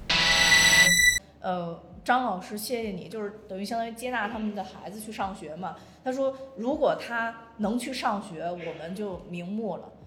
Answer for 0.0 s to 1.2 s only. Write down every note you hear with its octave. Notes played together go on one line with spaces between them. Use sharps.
E3 F#3 B6